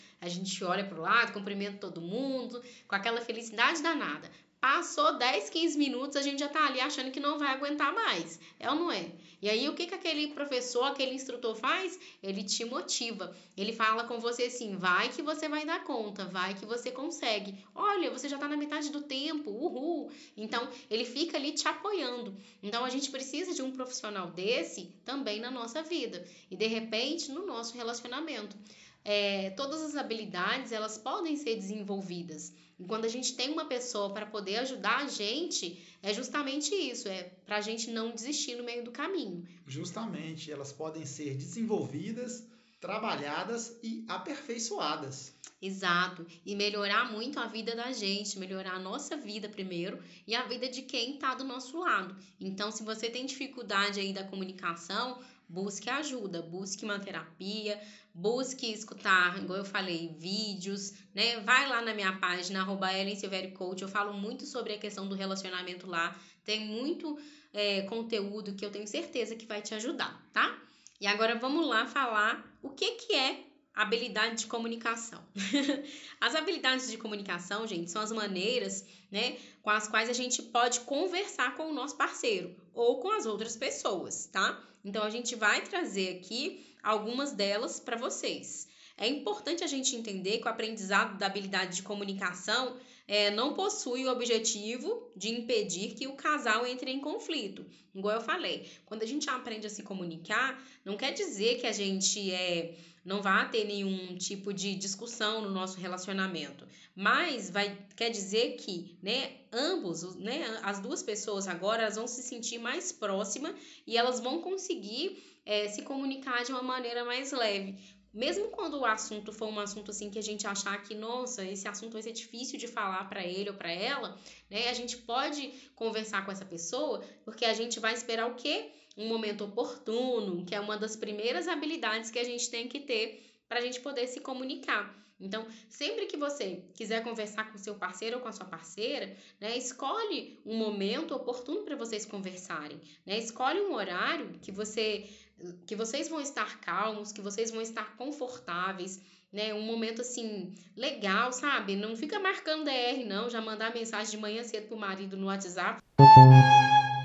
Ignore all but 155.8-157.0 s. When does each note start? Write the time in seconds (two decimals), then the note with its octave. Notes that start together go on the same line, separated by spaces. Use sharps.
155.99 C#3 A5
156.16 C3
156.32 G#5